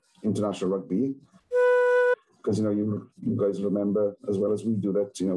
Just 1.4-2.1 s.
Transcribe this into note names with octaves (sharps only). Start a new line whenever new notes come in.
B4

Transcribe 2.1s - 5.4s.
because you know you you guys remember as well as we do that you know